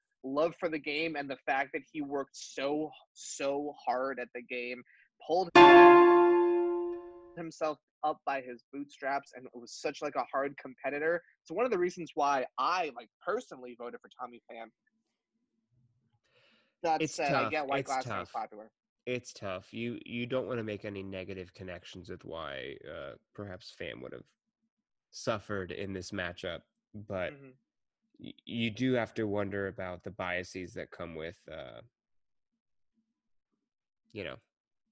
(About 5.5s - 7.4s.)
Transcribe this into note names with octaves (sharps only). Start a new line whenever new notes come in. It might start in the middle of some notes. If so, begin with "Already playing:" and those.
F4 C#5 F5 A5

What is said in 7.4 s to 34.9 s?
himself up by his bootstraps and was such like a hard competitor. So one of the reasons why I like personally voted for Tommy Pham. That It's said, tough. I get why It's Glassman is tough. popular. It's tough. You you don't want to make any negative connections with why uh, perhaps Pham would have suffered in this matchup, but Mhm. y- you do have to wonder about the biases that come with, uh, you know,